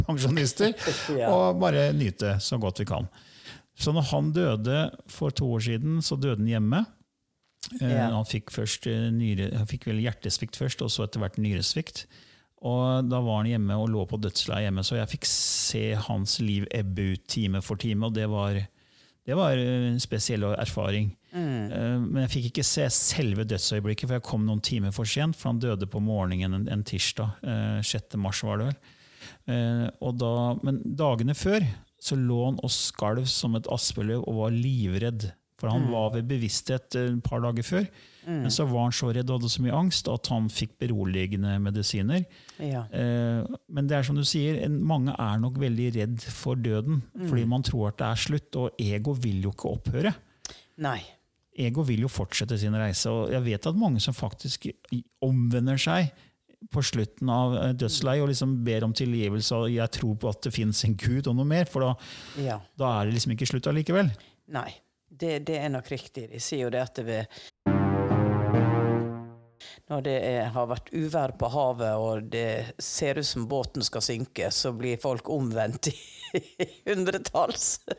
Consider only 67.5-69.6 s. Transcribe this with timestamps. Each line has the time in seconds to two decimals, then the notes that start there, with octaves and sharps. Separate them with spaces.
67.66 C#2 G2 C#3 E3
68.10 C#2 G#2 B2 G#3 D#4 G4
68.53 G2 A#2 D#3 A#3 E4